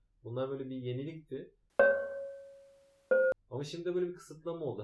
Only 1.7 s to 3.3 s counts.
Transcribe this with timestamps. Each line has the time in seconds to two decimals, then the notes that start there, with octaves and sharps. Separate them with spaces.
1.79 C#5
3.11 C5